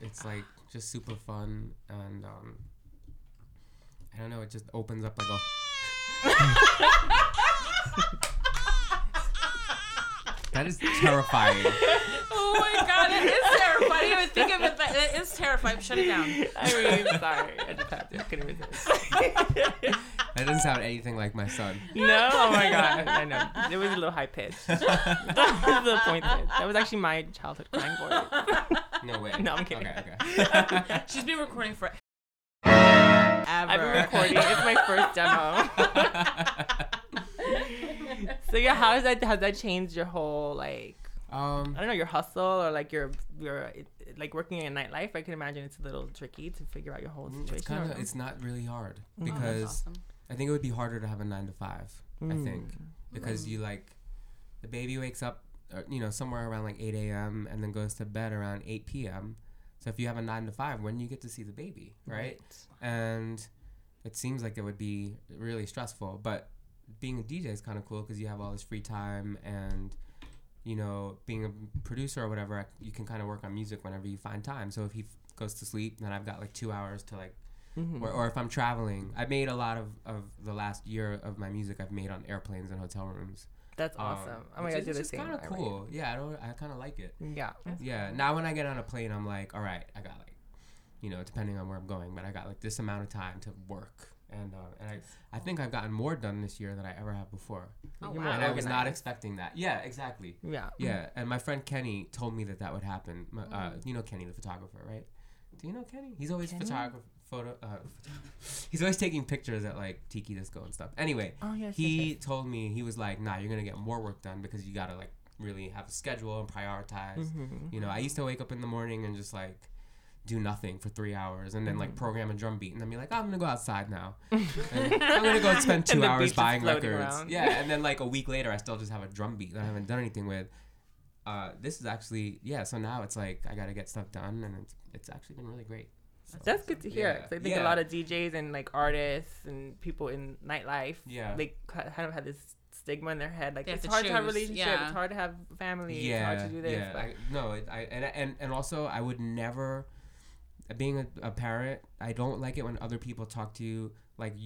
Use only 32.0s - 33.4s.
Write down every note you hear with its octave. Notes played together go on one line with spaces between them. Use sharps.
F#2 A2 D#4 C#5 E5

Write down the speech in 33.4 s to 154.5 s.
I've been recording. It's my first demo. so yeah, how has that has that changed your whole like Um I don't know your hustle or like your your like working in nightlife? I can imagine it's a little tricky to figure out your whole situation. it's kind of it's not really hard Mm. because awesome. I think it would be harder to have a 9 to 5, I Mm. think, because you like the baby wakes up uh, you know somewhere around like 8 a.m. and then goes to bed around 8 p.m. So if you have a 9 to 5, when do you get to see the baby, right? and it seems like it would be really stressful but being a dj is kind of cool because you have all this free time and you know being a producer or whatever I- you can kind of work on music whenever you find time so if he f- goes to sleep then i've got like two hours to like Mm-hmm. or, or if i'm traveling i made a lot of, of the last year of my music i've made on airplanes and hotel rooms That's Um, awesome. oh my which god, do the is same. kind of I cool yeah i don't i kind of like it mean, Yeah. yeah. Now when I get on a plane, I'm like, all right, I got like, you know, depending on where I'm going, but I got like this amount of time to work, and uh, and I I think I've gotten more done this year than I ever have before, Oh, wow. and I was not expecting that. Yeah, exactly. Yeah. Yeah, and my friend Kenny told me that that would happen. Uh, you know Kenny, the photographer, right? Do you know Kenny? He's always Kenny? photographer. Photo. Uh, he's always taking pictures at like Tiki Disco and stuff. Anyway, Oh, yes, he yes, told me he was like, "Nah, you're gonna get more work done because you gotta like really have a schedule and prioritize." Mm-hmm. You know, I used to wake up in the morning and just like do nothing for three hours and then Mm-hmm. like program a drum beat and then be like, oh, I'm gonna go outside now. And I'm gonna go spend two hours buying records. around. Yeah, and then like a week later, I still just have a drum beat that I haven't done anything with. Uh, this is actually yeah. So now it's like I gotta get stuff done, and it's it's actually been really great. So- That's good to hear. Yeah. 'cause I think a lot of DJs and like artists and people in nightlife, Yeah. they kind of had this stigma in their head, like They it's to hard to have a relationship, yeah. it's hard to have family, it's yeah, hard to do this. yeah. but- I, no, it, I and and and also I would never. Being a, a parent, I don't like it when other people talk to you like